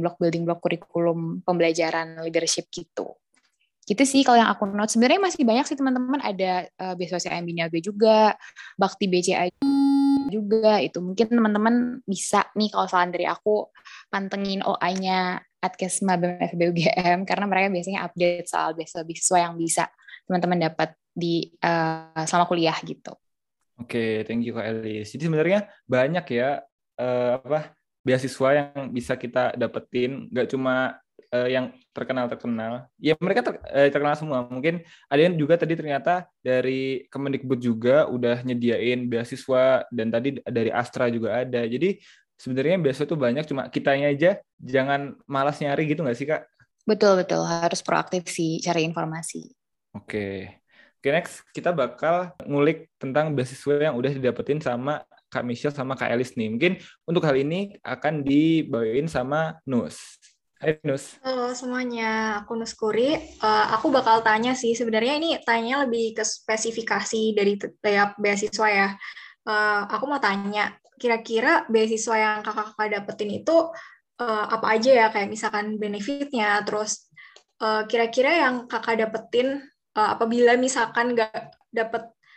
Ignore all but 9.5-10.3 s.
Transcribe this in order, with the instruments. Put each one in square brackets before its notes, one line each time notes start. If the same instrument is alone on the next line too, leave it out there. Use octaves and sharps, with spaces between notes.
[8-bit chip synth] C#4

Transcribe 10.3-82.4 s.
juga. Itu mungkin teman-teman bisa nih kalau saran dari aku pantengin OA-nya Adkesma BMFB UGM karena mereka biasanya update soal beasiswa-beasiswa yang bisa teman-teman dapat di uh, selama kuliah gitu. Oke, okay, thank you Kak Elis. Jadi sebenarnya banyak ya uh, apa beasiswa yang bisa kita dapetin, nggak cuma uh, yang terkenal terkenal. Ya mereka ter, uh, terkenal semua. Mungkin ada yang juga tadi ternyata dari Kemendikbud juga udah nyediain beasiswa dan tadi dari Astra juga ada. Jadi sebenarnya beasiswa tuh banyak cuma kitanya aja jangan malas nyari gitu nggak sih kak? Betul betul. Harus proaktif sih cari informasi. Oke. Oke next. Kita bakal ngulik tentang beasiswa yang udah didapetin sama Kak Michelle sama Kak Elis nih. Mungkin untuk hal ini akan dibawain sama Nus. Hai Nus. Halo semuanya, aku Nuskuri. Uh, aku bakal tanya sih, sebenarnya ini tanya lebih ke spesifikasi dari tiap beasiswa ya. Uh, aku mau tanya, kira-kira beasiswa yang kakak-kakak dapetin itu uh, apa aja ya, kayak misalkan benefitnya, terus kira kira-kira yang kakak dapetin uh, apabila misalkan nggak dapet